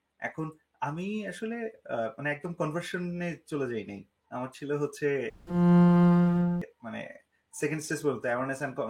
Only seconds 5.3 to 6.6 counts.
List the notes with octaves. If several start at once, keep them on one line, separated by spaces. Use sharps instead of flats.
F3